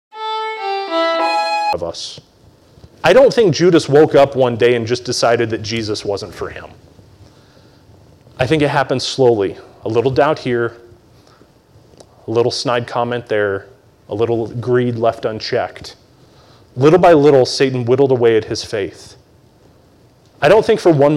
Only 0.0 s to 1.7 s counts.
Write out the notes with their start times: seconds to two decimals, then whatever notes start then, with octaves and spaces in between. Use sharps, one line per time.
0.14 A4
0.58 G4
0.89 E4
1.21 G#5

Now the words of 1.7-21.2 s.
of us. I don't think Judas woke up one day and just decided that Jesus wasn't for him. I think it happened slowly. A little doubt here, a little snide comment there, a little greed left unchecked. Little by little, Satan whittled away at his faith. I don't think for one